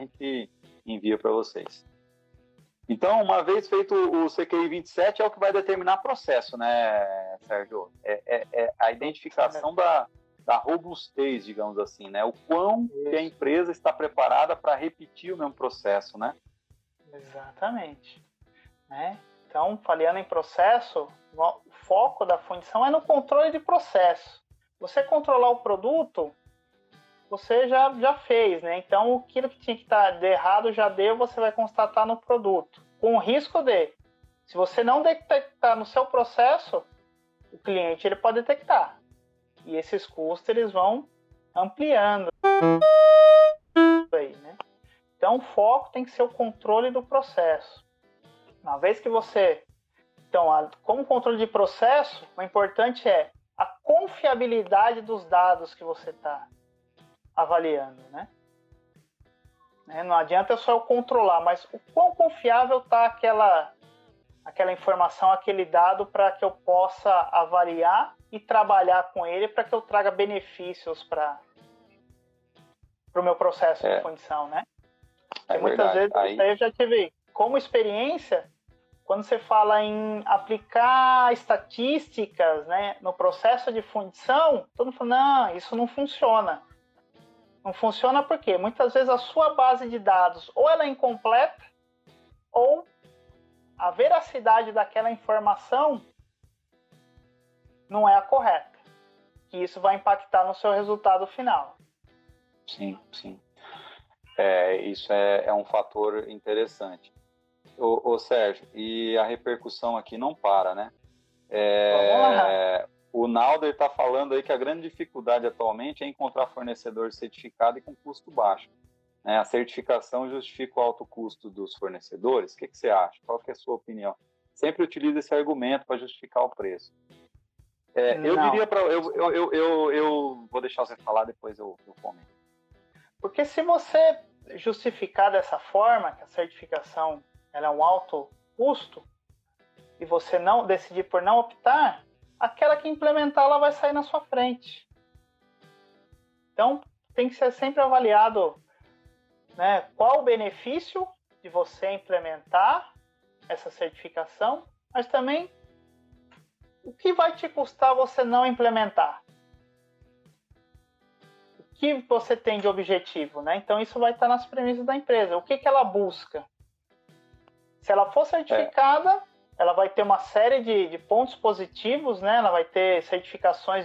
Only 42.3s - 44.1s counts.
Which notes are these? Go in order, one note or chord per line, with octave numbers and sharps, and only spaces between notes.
G4
E3
D#5
E4